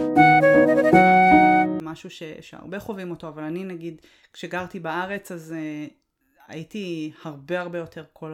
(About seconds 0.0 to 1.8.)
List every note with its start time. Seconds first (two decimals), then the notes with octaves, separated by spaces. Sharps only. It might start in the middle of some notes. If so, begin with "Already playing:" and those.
Already playing: B3 D#4
0.16 D#3 F#5
0.41 C#5
0.54 B3 D#4
0.67 D#5
0.76 C#5
0.83 D#5
0.93 F#3 F#5
1.31 D#4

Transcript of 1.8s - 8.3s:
משהו ש, שהרבה חווים אותו, אבל אני נגיד, כשגרתי בארץ, אז uh, הייתי הרבה הרבה יותר כל